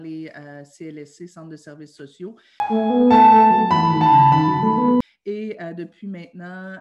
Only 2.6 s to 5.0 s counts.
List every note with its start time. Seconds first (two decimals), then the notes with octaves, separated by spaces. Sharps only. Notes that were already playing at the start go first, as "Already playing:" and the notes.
Already playing: G#5
2.69 A3
2.90 B3
3.10 A3 A5
3.31 A3
3.51 F#3
3.71 E3 B5
3.91 D#3
4.01 A5
4.12 C#3
4.32 D#3 B5
4.48 F#3
4.63 A3
4.78 B3